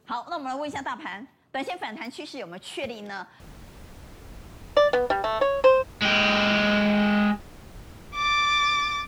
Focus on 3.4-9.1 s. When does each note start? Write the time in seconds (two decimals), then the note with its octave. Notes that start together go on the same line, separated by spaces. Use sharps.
4.77 D5
4.93 B3
5.10 G3
5.24 A3
5.41 C#5
5.64 C5
6.02 G#3 G4
8.16 D6 A6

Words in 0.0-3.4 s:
好，那我们来问一下大盘，短线反弹趋势有没有确立呢？